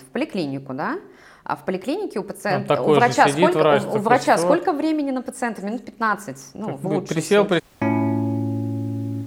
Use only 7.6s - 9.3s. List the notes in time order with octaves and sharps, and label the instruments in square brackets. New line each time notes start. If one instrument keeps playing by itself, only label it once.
[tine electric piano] A2 C#4 F4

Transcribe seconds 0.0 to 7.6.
В поликлинику, да? А в поликлинике у пациента, у врача, сколько, врач, у, врача сколько времени на пациента? Минут 15, ну, в лучшем Присел, случае.